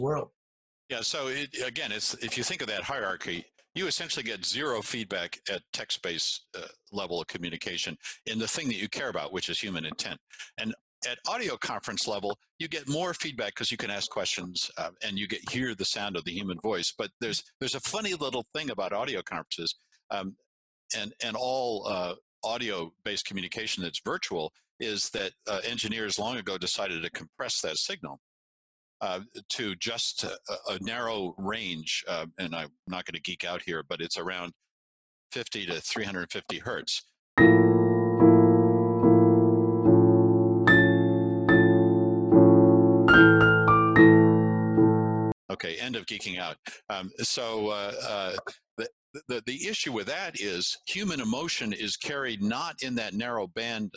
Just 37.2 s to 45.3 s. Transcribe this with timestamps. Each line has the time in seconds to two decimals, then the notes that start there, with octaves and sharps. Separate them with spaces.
37.38 A2 F3 A#3 E4 A#6
38.20 A2 F3 A#3 E4
39.03 A2 F3 A#3 E4
39.85 A2 F3 C#4
40.67 A2 F3 C#4 A6
41.48 A2 F3 C#4 A6
42.32 A2 F3 C#4
43.08 F6
43.13 A2 E3 A3 G6
43.41 F6
43.68 D6
43.96 A2 E3 A3 A#6
44.77 A2 E3 A3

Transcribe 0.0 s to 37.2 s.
world? Yeah. So it, again, it's if you think of that hierarchy, you essentially get zero feedback at text-based uh, level of communication in the thing that you care about, which is human intent. And at audio conference level, you get more feedback because you can ask questions uh, and you get hear the sound of the human voice. But there's there's a funny little thing about audio conferences, um, and and all uh, audio-based communication that's virtual is that uh, engineers long ago decided to compress that signal uh, to just a, a narrow range, uh, and I'm not going to geek out here, but it's around 50 to 350 hertz.